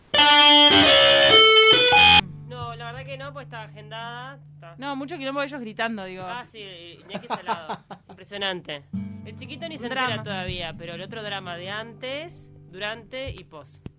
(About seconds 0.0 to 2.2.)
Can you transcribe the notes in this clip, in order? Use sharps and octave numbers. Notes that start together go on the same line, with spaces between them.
D5 A5
D4 G4
C#5 D#5
A4
B4
F2 G#5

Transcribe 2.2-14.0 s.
No, la verdad que no, pues estaba agendada. Está- No, mucho quilombo ellos gritando, digo. Ah, sí, Iñaki Salado. Impresionante. El chiquito ni se Drama. entera todavía, pero el otro drama de antes, durante y post.